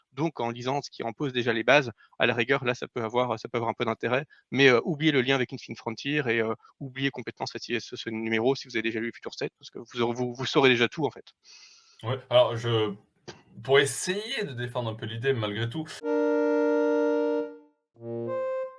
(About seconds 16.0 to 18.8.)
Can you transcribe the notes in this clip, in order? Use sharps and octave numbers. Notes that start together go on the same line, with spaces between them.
D4 A#4
A#2
C5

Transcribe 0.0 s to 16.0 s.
Donc, en lisant ce qui en pose déjà les bases, à la rigueur, là, ça peut avoir, ça peut avoir un peu d'intérêt. Mais euh, oubliez le lien avec Infinite Frontier et euh, oubliez complètement ce, ce numéro si vous avez déjà lu les Future State, parce que vous, vous, vous saurez déjà tout en fait. Ouais, alors je pour essayer de défendre un peu l'idée malgré tout,